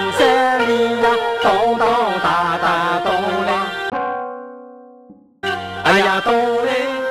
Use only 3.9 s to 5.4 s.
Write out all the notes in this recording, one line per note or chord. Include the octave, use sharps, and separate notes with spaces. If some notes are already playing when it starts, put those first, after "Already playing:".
B3 C#4 C5 F#5 G5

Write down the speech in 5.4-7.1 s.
哎呀咚嘞，